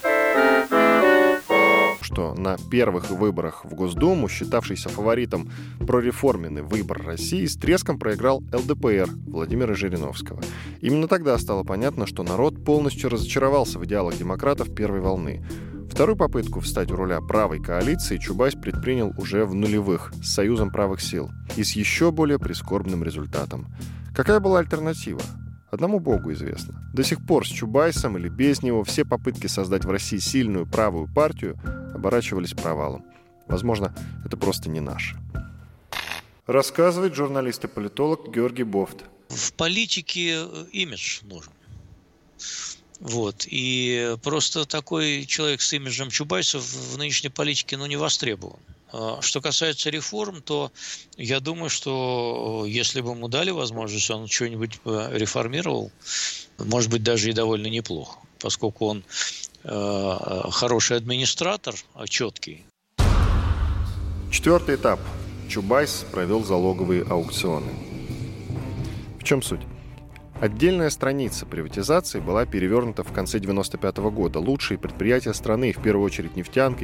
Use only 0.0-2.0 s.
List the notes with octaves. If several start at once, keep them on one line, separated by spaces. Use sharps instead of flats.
D4 E4 A4 C5 E5
C3 A3 C4 C#4 D#4 A#4
E3 G#3 A3 C4 D4
G3 C#4 D4 F#4
E2 A2 G3 A#5 C#6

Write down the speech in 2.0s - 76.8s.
что на первых выборах в Госдуму, считавшийся фаворитом прореформенный выбор России, с треском проиграл ЛДПР Владимира Жириновского. Именно тогда стало понятно, что народ полностью разочаровался в идеалах демократов первой волны. Вторую попытку встать у руля правой коалиции Чубайс предпринял уже в нулевых с Союзом правых сил и с еще более прискорбным результатом. Какая была альтернатива? Одному Богу известно. До сих пор с Чубайсом или без него все попытки создать в России сильную правую партию оборачивались провалом. Возможно, это просто не наше. Рассказывает журналист и политолог Георгий Бофт. В политике э, имидж нужен. Вот. И просто такой человек с имиджем Чубайса в нынешней политике ну, не востребован. А, что касается реформ, то я думаю, что э, если бы ему дали возможность, он что-нибудь реформировал, может быть, даже и довольно неплохо, поскольку он э, хороший администратор, а четкий. Четвертый этап. Чубайс провел залоговые аукционы. В чем суть? Отдельная страница приватизации была перевернута в конце 1995 года. Лучшие предприятия страны, в первую очередь нефтянка